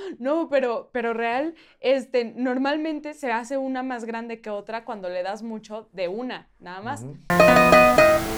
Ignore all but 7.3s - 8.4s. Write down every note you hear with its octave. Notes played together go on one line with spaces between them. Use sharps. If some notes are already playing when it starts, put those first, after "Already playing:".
Already playing: F3
D#5
B3
D#5
B3 D#5
A2 D#5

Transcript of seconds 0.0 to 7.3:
No, pero, pero real, este, normalmente se hace una más grande que otra cuando le das mucho de una, nada más.